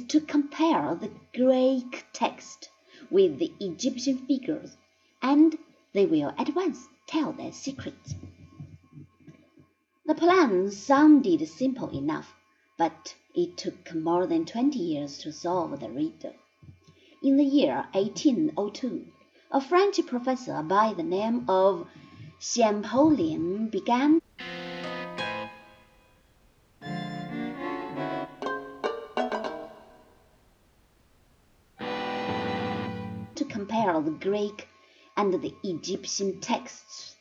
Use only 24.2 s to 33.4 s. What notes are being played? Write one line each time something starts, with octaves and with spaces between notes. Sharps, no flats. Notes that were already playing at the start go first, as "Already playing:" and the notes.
F3 B3 C4
D#4 B4
A2 B4 C5 G#5
D3 F3 G#3 F5 A6
A#3 D4 F#4
C#4 D4 F4 F#4 A4
D3 D#3 C4 C#4 E4 F#4
C#3 C5
A4 A#4 D5
B3 A4 E5
A3 D#5 B5
D#3 E4
G#2 B2 D4 B4 G5
F#2 A2 A4